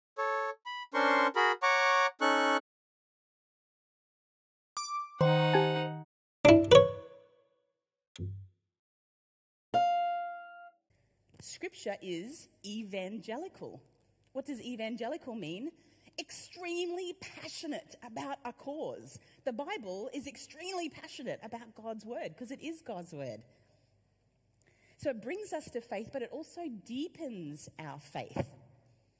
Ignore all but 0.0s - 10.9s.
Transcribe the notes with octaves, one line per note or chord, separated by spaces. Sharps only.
A4 C#5
B5
C#4 D4 A#4 C5 C6 C#6
F#4 G#4 A#4 B5
C#5 F#5 A#5 C#6 D6
C#4 D#4 A4 C#6 F#6
D6
D#3 D#4 C5 F#5
G4 G#5 A5
D4 E4
B4 C#5
F5